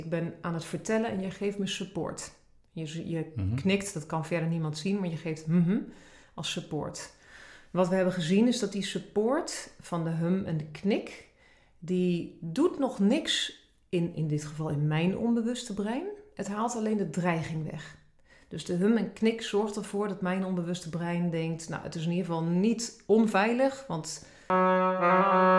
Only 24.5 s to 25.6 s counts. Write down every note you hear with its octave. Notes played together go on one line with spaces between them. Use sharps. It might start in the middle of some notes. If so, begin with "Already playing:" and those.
Already playing: F#3
F3
F#3
G3
F#3